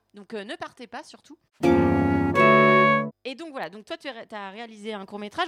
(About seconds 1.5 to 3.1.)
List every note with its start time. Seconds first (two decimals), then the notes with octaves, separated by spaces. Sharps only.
1.63 E2 G2 F3 A#3 C#4 D6
2.35 D3 A3 F#4 B4 C#5 E5